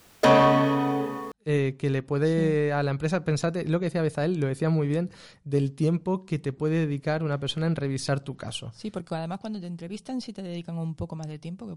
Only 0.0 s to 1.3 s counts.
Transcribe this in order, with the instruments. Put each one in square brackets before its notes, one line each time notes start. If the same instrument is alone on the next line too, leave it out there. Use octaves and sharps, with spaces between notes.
[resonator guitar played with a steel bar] C#3 A3 B3 A4 D#5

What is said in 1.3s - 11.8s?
eh, que le puede a la empresa. Pensad, lo que decía Bezael, lo decía muy bien, del tiempo que te puede dedicar una persona en revisar tu caso. Sí, porque además cuando te entrevistan sí te dedican un poco más de tiempo, que